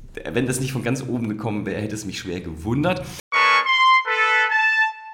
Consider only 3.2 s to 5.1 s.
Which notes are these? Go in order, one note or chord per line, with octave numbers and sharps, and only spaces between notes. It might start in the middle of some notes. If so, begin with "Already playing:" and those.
G#3 C#4 A#4 B4 A5 C#6
C6
A4 B4
A5